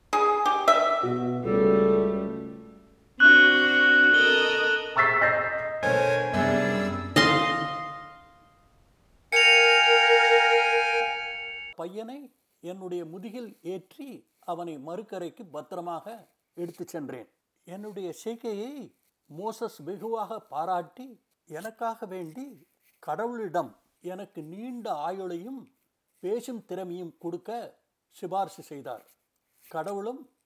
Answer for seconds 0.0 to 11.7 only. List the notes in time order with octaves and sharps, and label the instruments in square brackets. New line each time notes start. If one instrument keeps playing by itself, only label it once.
[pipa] G#4
G4
E5
[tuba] B2 [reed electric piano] F#4
[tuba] C#2 [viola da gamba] G3 A3 [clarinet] A4
[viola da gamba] C4 D4 F#4 [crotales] C#6 F#6 F#7
[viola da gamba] A4 A#4 D#5 [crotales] G7
[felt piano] A#5 C#6 E6 A6 B6 C7
D#5 E6 G6 A6 A#6 C7
[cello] B2 [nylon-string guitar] D3 A3 [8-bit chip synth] A#4 C5 C#5 [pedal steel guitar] G#5
[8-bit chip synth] F#2 G3 E6 [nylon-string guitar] C3 B3 E5 [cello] D4 G#4
[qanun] D#5 F5 C6
[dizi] A#4 [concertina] F5 G5 G#5 [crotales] C#7 F7